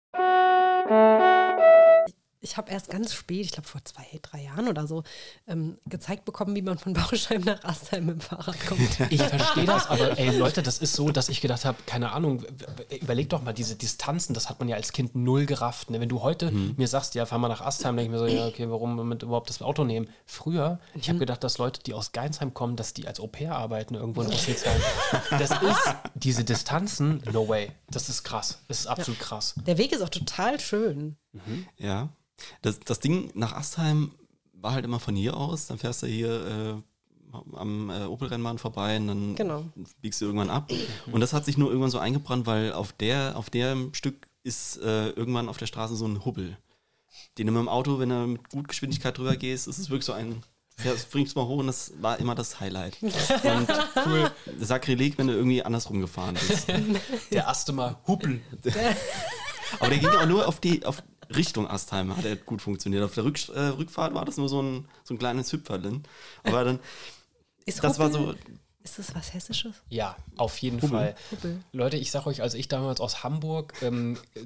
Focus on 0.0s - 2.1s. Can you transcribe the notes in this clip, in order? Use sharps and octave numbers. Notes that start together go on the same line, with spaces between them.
F#4
A3
F#4
E5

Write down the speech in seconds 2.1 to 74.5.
ich, habe erst ganz spät, ich glaube vor zwei, drei Jahren oder so, ähm, gezeigt bekommen, wie man von Bauscheim nach Astheim mit dem Fahrrad kommt. Ich verstehe das, aber ey Leute, das ist so, dass ich gedacht habe, keine Ahnung, überleg doch mal diese Distanzen, das hat man ja als Kind null gerafft. Ne? Wenn du heute mir sagst, ja, fahr mal nach Astheim, denke ich mir so, ja, okay, warum mit überhaupt das Auto nehmen? Früher, ich habe gedacht, dass Leute, die aus Geinsheim kommen, dass die als Au-pair arbeiten irgendwo in Rüsselsheim. Das ist, diese Distanzen, no way. Das ist krass. Das ist absolut krass. Der Weg ist auch total schön. Ja. Das, das Ding nach Astheim war halt immer von hier aus. Dann fährst du hier äh, am äh, Opel-Rennbahn vorbei und dann Genau. biegst du irgendwann ab. Und das hat sich nur irgendwann so eingebrannt, weil auf der, auf dem Stück ist äh, irgendwann auf der Straße so ein Hubbel. Den du mit dem Auto, wenn du mit gut Geschwindigkeit drüber gehst, ist es wirklich so ein. Fährst, bringst mal hoch und das war immer das Highlight. Und cool. Sakrileg, wenn du irgendwie andersrum gefahren bist. Der Astema Huppel. Aber der ging auch nur auf die auf Richtung Astheim, hat er gut funktioniert. Auf der Rück, äh, Rückfahrt war das nur so ein, so ein kleines Hüpferlin. Aber dann, Ist das war Huppel- so, Ist das was Hessisches? Ja, auf jeden Hubbel. Fall. Hubbel. Leute, ich sag euch, als ich damals aus Hamburg ähm,